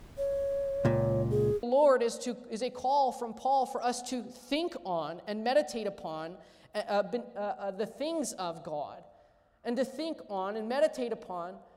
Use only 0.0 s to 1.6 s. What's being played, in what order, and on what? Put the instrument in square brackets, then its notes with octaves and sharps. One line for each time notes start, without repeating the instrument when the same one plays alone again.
[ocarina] C#5
[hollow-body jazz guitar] C#2 A#2
[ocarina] G#4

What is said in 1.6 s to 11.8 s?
Lord is, to, is a call from Paul for us to think on and meditate upon uh, uh, uh, the things of God, and to think on and meditate upon